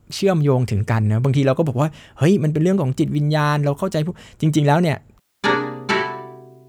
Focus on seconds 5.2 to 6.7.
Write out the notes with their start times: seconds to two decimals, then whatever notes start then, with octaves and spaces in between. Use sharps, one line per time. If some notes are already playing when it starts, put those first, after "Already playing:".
5.44 C3 A#3 D4 G#4 D5
5.89 E4 F#4 G4 A4 D5